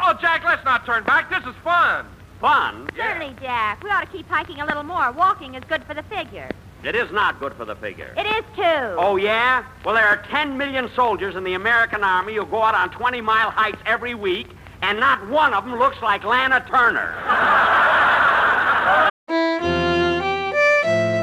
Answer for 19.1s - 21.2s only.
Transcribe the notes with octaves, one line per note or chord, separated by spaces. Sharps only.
E4
E2 C3 F3 F4
G4
D5
A2 F3 E5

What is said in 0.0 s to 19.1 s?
Oh, Jack, let's not turn back. This is fun. Fun? Certainly, Jack. We ought to keep hiking a little more. Walking is good for the figure. It is not good for the figure. It is, too. Oh, yeah? Well, there are 10 million soldiers in the American Army who go out on 20 mile hikes every week, and not one of them looks like Lana Turner.